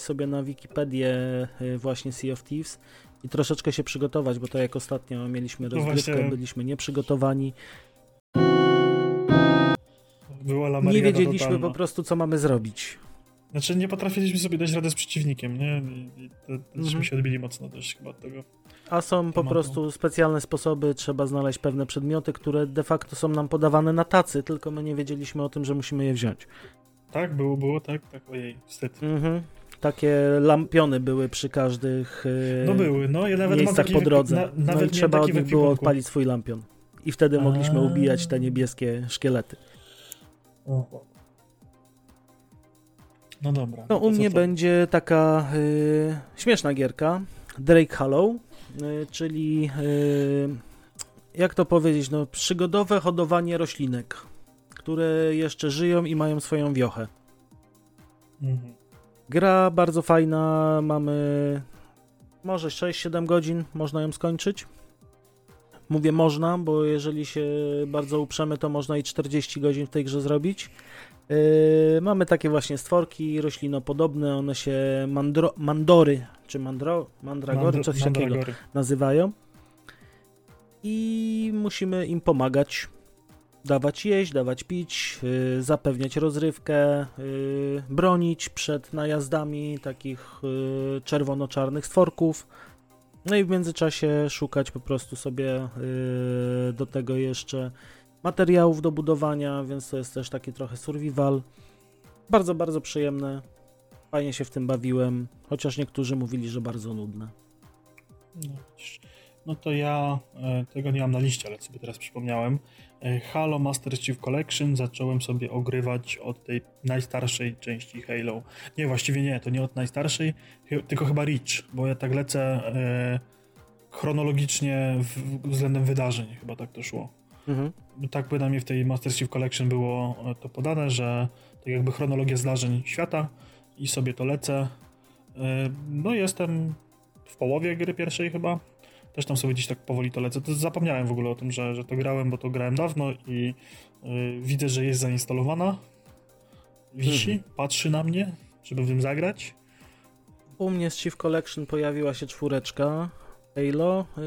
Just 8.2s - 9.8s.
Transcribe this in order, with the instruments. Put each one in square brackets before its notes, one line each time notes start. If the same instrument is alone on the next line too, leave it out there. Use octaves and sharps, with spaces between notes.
[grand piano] C#3 E3 C4 [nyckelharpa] F#4
[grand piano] C#3 E3 C4 [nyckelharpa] D#4